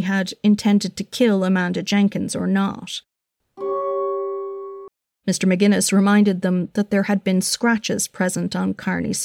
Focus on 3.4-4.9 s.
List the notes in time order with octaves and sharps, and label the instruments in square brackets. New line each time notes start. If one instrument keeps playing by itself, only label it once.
[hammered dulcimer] G4 C#5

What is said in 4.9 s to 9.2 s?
Mr. McGuinness reminded them that there had been scratches present on Carney's